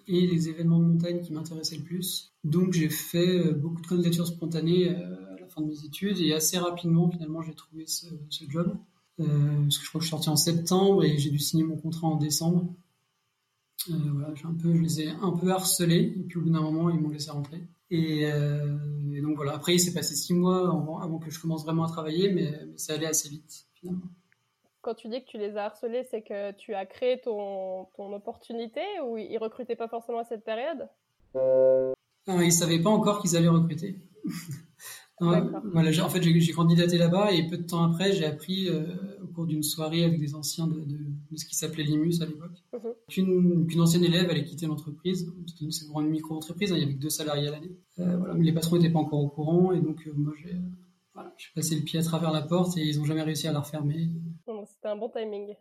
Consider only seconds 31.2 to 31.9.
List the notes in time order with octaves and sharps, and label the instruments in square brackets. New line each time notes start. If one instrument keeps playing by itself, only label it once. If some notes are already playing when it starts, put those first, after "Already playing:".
[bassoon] C3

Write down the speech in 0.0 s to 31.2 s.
et les événements de montagne qui m'intéressaient le plus. Donc, j'ai fait euh, beaucoup de candidatures spontanées euh, fin de mes études et assez rapidement, finalement, j'ai trouvé ce, ce job. Euh, parce que je crois que je suis sorti en septembre et j'ai dû signer mon contrat en décembre. Euh, voilà, j'ai un peu, je les ai un peu harcelés et puis au bout d'un moment, ils m'ont laissé rentrer. Et, et, donc voilà. Après, il s'est passé six mois avant, avant, que je commence vraiment à travailler, mais, mais ça allait assez vite finalement quand tu dis que tu les as harcelés, c'est que tu as créé ton, ton opportunité ou ils recrutaient pas forcément à cette période?